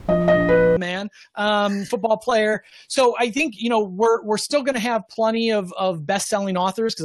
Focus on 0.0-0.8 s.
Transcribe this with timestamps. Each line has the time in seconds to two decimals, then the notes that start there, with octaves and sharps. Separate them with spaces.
0.08 F3 D#5
0.28 D#5
0.35 A#1
0.49 B4